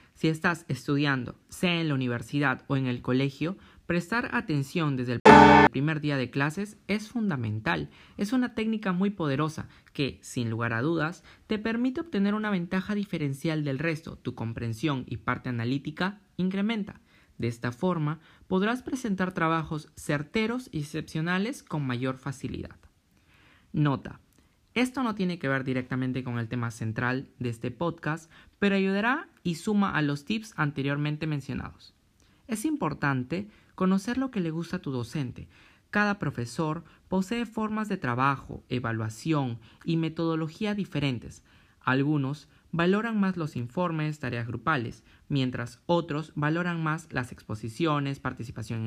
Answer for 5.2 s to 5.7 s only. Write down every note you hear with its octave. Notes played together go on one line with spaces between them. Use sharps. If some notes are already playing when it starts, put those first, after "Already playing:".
E2 D3 G#3 A4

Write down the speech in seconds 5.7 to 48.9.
primer día de clases es fundamental. Es una técnica muy poderosa que, sin lugar a dudas, te permite obtener una ventaja diferencial del resto. Tu comprensión y parte analítica incrementa. De esta forma, podrás presentar trabajos certeros y excepcionales con mayor facilidad. Nota. Esto no tiene que ver directamente con el tema central de este podcast, pero ayudará y suma a los tips anteriormente mencionados. Es importante conocer lo que le gusta a tu docente. Cada profesor posee formas de trabajo, evaluación y metodología diferentes. Algunos valoran más los informes, tareas grupales, mientras otros valoran más las exposiciones, participación en